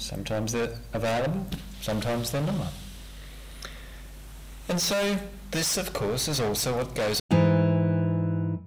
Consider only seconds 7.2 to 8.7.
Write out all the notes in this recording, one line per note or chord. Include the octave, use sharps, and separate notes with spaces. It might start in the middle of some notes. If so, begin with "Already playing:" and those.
G#2 E3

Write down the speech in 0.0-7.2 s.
sometimes they're available, sometimes they're not. And so this, of course, is also what goes